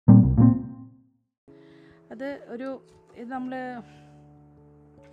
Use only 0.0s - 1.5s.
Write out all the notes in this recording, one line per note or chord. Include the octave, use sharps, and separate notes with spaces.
A#2 G3 C4
C2
A#2 G3 C4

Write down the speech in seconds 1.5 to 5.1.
അത് ഒരു ഇത് നമ്മൾ